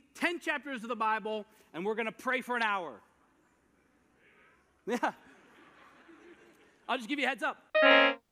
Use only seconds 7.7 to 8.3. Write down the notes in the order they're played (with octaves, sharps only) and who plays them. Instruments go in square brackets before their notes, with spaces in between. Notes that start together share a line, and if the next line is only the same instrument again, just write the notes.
[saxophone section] D#5
C#4
C4
A#3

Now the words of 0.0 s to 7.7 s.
10 chapters of the Bible and we're going to pray for an hour. Yeah. I'll just give you a heads up.